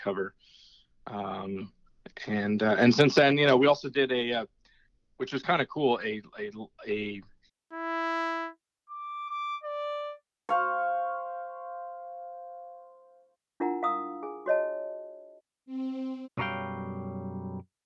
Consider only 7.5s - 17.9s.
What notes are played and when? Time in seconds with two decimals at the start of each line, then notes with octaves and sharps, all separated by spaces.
7.73 E4
8.90 D6
9.30 D6
9.63 D5
10.49 C5 F5 C#6
13.60 D4 E4 F4 A#4 F#5 A#5
13.83 F5 A#5 D#6 E6
14.23 G#4 G#5
14.46 F#4 C#5 D#5 A5
15.66 C4
16.38 B1 F#2 F#3 G3 F5 G5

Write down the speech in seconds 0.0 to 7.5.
cover. Um, and uh, and since then, you know, we also did a, uh, which was kind of cool, a, a a